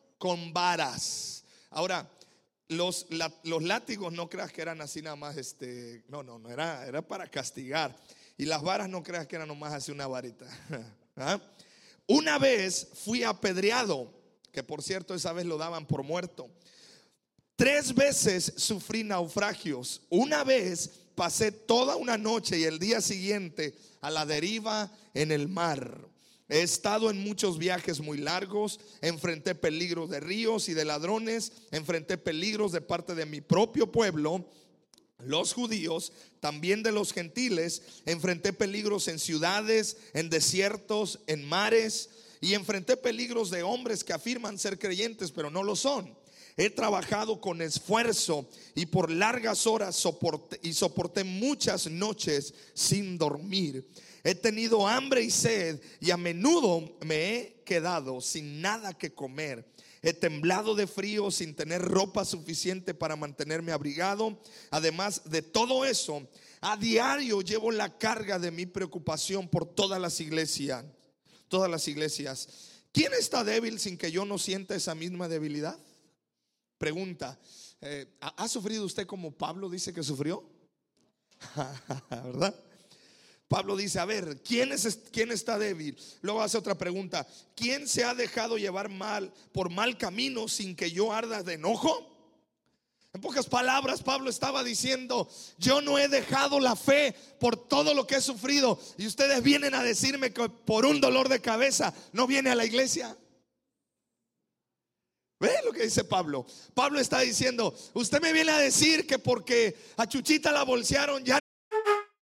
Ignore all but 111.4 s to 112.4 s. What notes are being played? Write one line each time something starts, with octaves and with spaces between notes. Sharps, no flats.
A4
G#4